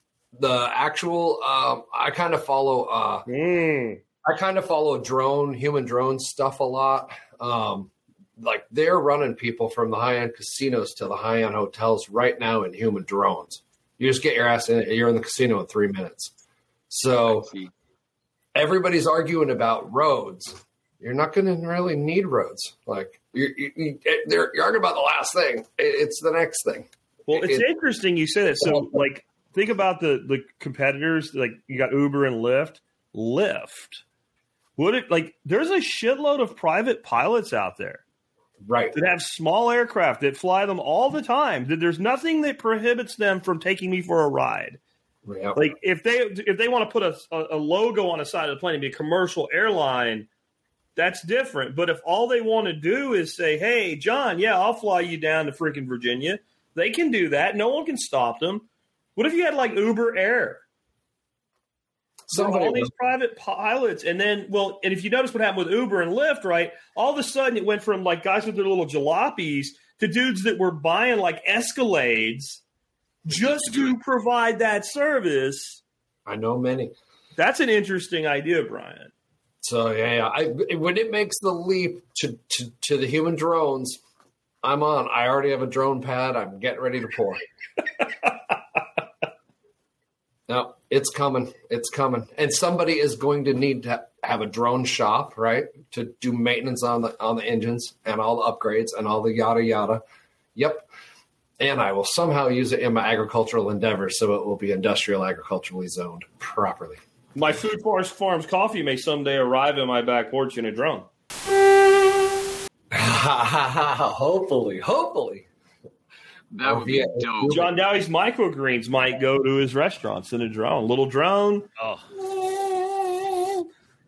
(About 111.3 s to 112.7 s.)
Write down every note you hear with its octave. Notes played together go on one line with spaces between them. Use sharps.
G4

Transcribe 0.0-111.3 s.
the actual, um, I kind of follow, uh, Mm. I kind of follow drone, human drone stuff a lot. Um, like they're running people from the high end casinos to the high end hotels right now in human drones. You just get your ass in, you're in the casino in three minutes. So everybody's arguing about roads. You're not going to really need roads. Like you, you, you, eh, they're you're arguing about the last thing. It's the next thing. Well, it's It- interesting you say that. So, like, think about the the competitors. Like, you got Uber and Lyft. Lyft. Would it like? There's a shitload of private pilots out there Right. that have small aircraft that fly them all the time. That there's nothing that prohibits them from taking me for a ride. Yeah. Like if they if they want to put a, a logo on the side of the plane and be a commercial airline, that's different. But if all they want to do is say, "Hey, John, yeah, I'll fly you down to freaking Virginia," they can do that. No one can stop them. What if you had like Uber Air? Somebody all these private pilots, and then well, and if you notice what happened with Uber and Lyft, right? All of a sudden, it went from like guys with their little jalopies to dudes that were buying like Escalades just to provide that service. I know many. That's an interesting idea, Brian. So yeah, yeah. I, when it makes the leap to, to, to the human drones, I'm on. I already have a drone pad. I'm getting ready to pour. no, it's coming. It's coming, and somebody is going to need to have a drone shop, right, to do maintenance on the on the engines and all the upgrades and all the yada yada. Yep. And I will somehow use it in my agricultural endeavors, so it will be industrial agriculturally zoned properly. My Food Forest Farms coffee may someday arrive in my back porch in a drone.